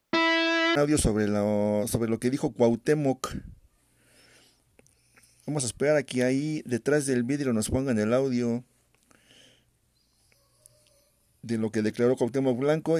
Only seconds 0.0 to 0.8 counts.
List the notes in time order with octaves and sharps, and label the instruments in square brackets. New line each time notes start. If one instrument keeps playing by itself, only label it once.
[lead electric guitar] E4